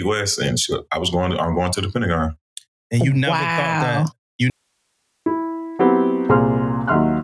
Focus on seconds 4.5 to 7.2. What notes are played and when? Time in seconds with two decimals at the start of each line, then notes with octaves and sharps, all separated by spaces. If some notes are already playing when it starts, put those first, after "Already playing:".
5.26 E4
5.79 F#3 B3 C4 E4 G4
6.29 C2 A#2 G#4 C5 C6 F6
6.87 D#2 F#3 E5 C6 F6 F#6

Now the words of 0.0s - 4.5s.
West, and shit, I was going. To, I'm going to the Pentagon. and you never thought that you